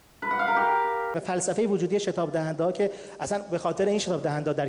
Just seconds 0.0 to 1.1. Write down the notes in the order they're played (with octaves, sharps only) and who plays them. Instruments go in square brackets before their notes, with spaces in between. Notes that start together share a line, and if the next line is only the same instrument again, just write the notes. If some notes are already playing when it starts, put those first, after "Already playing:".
[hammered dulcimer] B4
F#5
F5
A#4
G4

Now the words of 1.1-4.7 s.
و فلسفه وجودی شتاب دهنده ها که اصلا به خاطر این شتاب دهنده در